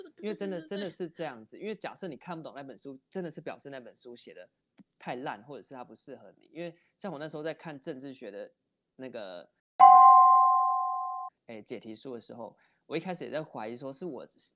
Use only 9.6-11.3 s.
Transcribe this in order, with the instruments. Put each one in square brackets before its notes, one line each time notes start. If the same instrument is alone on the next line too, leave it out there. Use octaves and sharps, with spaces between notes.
[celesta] F#5 G5 C6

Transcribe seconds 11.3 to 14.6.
诶、欸、解题书的时候，我一开始也在怀疑说是我